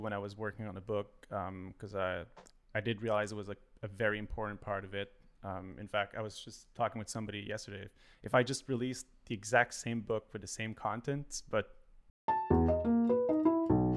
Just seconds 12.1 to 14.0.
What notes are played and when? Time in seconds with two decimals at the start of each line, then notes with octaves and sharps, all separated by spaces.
12.28 A5
12.50 E2
12.68 D#5
12.85 A#3
13.09 B4
13.29 D#4
13.45 E4
13.70 B1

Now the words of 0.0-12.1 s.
when I was working on the book because I I did realize it was a, a very important part of it. Um, in fact, I was just talking with somebody yesterday. If, if I just released the exact same book with the same content, but